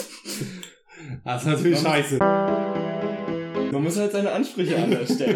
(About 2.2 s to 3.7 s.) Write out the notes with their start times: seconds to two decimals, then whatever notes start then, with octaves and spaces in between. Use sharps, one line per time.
2.21 E3 G3
2.48 G#3 E4
2.75 E3
3.01 G#3 E4
3.28 E3
3.55 G#3 C4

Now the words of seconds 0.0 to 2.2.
Das ist- natürlich man, scheiße.